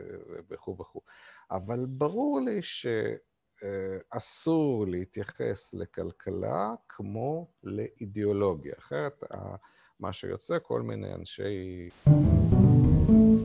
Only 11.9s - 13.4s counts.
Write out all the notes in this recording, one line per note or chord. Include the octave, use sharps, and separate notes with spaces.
D3 D#3 D4
D#2 G#2 E3
G2 B2 F#3
B2 D3
D1 F2 D#3
A1 A3